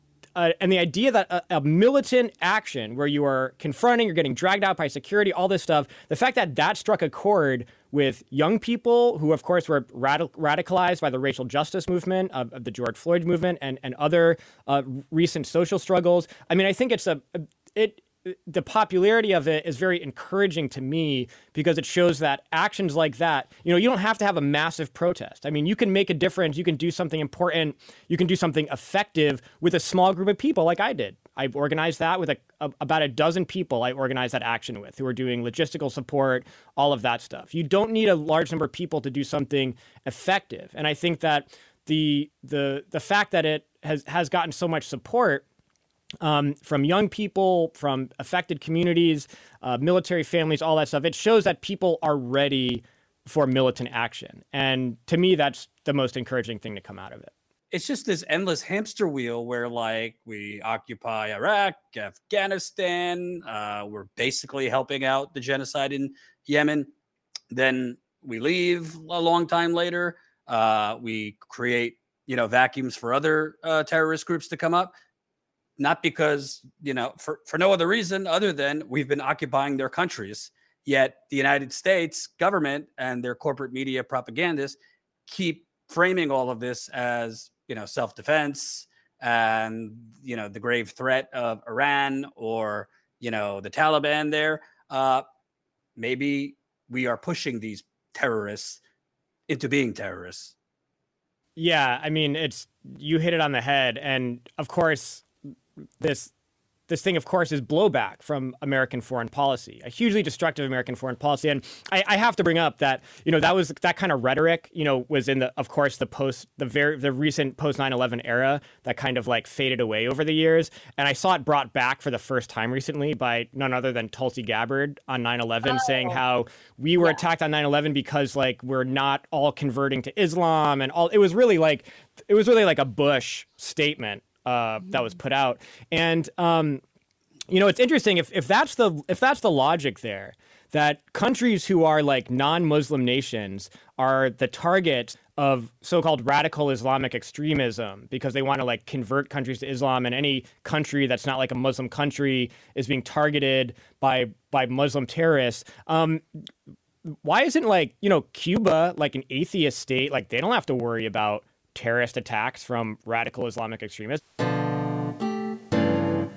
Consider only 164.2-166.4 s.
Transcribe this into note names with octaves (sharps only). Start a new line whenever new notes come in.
B2 D3 F3
A3 G4
G2 C#3 E3 F3 A3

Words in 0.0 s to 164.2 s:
uh, and the idea that a, a, militant action where you are confronting, you're getting dragged out by security, all this stuff, the fact that that struck a chord with young people who, of course, were radic- radicalized by the racial justice movement, of, of the George Floyd movement, and, and other uh, recent social struggles. I mean, I think it's a, it, the popularity of it is very encouraging to me because it shows that actions like that, you know, you don't have to have a massive protest. I mean, you can make a difference, you can do something important, you can do something effective with a small group of people like I did. I organized that with a, a, about a dozen people I organized that action with who are doing logistical support, all of that stuff. You don't need a large number of people to do something effective. And I think that the the the fact that it has has gotten so much support um, from young people, from affected communities, uh, military families, all that stuff. It shows that people are ready for militant action. And to me, that's the most encouraging thing to come out of it. It's just this endless hamster wheel where, like, we occupy Iraq, Afghanistan, uh, we're basically helping out the genocide in Yemen. Then we leave a long time later. Uh, we create, you know, vacuums for other uh, terrorist groups to come up not because you know for, for no other reason other than we've been occupying their countries. Yet the united states government and their corporate media propagandists keep framing all of this as you know self-defense and you know the grave threat of iran or you know the taliban there. Uh maybe we are pushing these terrorists into being terrorists. Yeah i mean it's you hit it on the head. And of course this this thing, of course, is blowback from American foreign policy, a hugely destructive American foreign policy. And I, I, have to bring up that you know that was that kind of rhetoric, you know, was in the, of course, the post the very the recent post 9/11 era that kind of like faded away over the years. And I saw it brought back for the first time recently by none other than Tulsi Gabbard on 9/11, oh. saying how we were yeah. attacked on 9/11 because like we're not all converting to Islam and all. It was really like it was really like a Bush statement uh, that was put out. And um, you know, it's interesting if if that's the if that's the logic there that countries who are like non-Muslim nations are the target of so-called radical Islamic extremism because they want to like convert countries to Islam and any country that's not like a Muslim country is being targeted by by Muslim terrorists. Um, why isn't like you know Cuba like an atheist state? Like they don't have to worry about terrorist attacks from radical Islamic extremists.